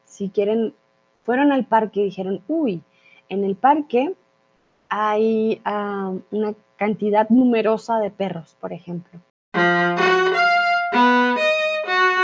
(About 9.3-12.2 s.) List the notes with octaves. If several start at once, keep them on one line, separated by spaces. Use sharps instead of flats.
F3
F#4
F5
B3
D#5
F#4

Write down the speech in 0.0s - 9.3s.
Si quieren, fueron al parque y dijeron, uy, en el parque hay ah, una cantidad numerosa de perros, por ejemplo.